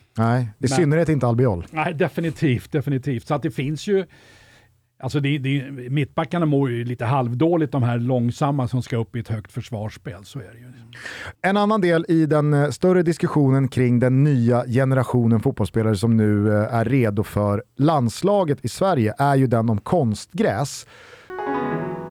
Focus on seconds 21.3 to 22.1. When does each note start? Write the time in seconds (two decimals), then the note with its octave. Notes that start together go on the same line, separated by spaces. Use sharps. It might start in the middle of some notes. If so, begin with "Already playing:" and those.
Already playing: F#4
21.38 G#4
21.47 C#4
21.54 B3
21.62 G#3
21.71 E3
21.81 F#3
21.93 F#3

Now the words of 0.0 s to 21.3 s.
Nej, i synnerhet inte Albiol. Nej, definitivt, definitivt. Så att det finns ju Alltså det, det, mittbackarna mår ju lite halvdåligt, de här långsamma som ska upp i ett högt försvarsspel. Så är det ju. Liksom. En annan del i den eh, större diskussionen kring den nya generationen fotbollsspelare som nu eh, är redo för landslaget i Sverige är ju den om konstgräs.